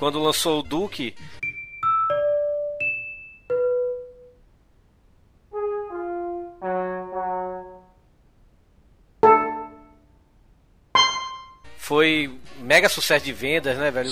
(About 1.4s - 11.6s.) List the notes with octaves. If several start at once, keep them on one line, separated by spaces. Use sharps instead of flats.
D7
E6
D5
E7
B4
G#4
F4
F#3
F#3
A4
C6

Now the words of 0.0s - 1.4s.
Quando lançou o Duke,